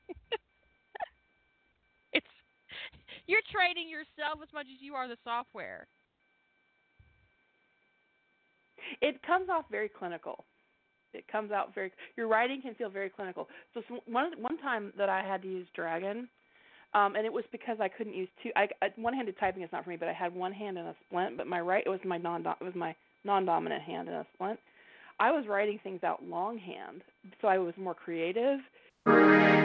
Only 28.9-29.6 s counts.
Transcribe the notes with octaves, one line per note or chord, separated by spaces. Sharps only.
D#3 G3 A#3 D#4 G#4